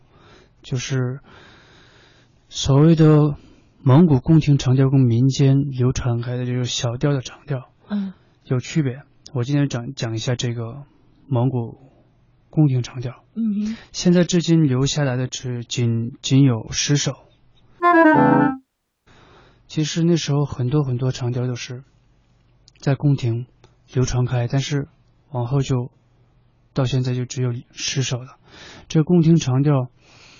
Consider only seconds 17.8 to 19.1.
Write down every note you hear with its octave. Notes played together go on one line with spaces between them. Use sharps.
F4
E4
D#4
E2 C#3 E3 A3 C4 D4
D#4
D4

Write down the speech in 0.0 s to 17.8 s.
就是所谓的蒙古宫廷长调跟民间流传开的这个小调的长调，嗯，有区别。我今天讲讲一下这个蒙古宫廷长调，嗯，现在至今留下来的只仅仅有十首。